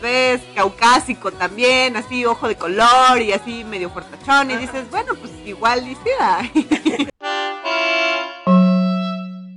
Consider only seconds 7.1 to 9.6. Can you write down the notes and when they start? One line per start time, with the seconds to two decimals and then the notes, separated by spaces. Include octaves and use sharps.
7.23 D4 F4 G4
7.65 C#4 E4 F4
8.47 F#3 E5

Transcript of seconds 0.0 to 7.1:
ves caucásico también, así ojo de color y así medio fortachón y dices, bueno, pues igual y sí